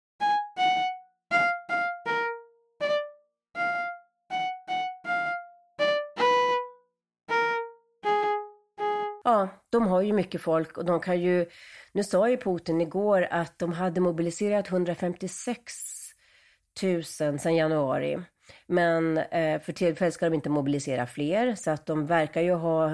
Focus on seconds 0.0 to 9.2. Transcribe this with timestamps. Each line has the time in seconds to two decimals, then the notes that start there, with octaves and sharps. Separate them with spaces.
0.21 G#5
0.58 F#5
1.32 F5
1.70 F5
2.06 A#4
2.81 D5
3.56 F5
4.31 F#5
4.68 F#5
5.06 F5
5.80 D5
6.18 B4
7.30 A#4
8.04 G#4
8.79 G#4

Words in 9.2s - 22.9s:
Ja, de har ju mycket folk och de kan ju, nu sa ju Putin igår att de hade mobiliserat 156 000 sedan januari. Men eh, för tillfället ska de inte mobilisera fler, så att de verkar ju ha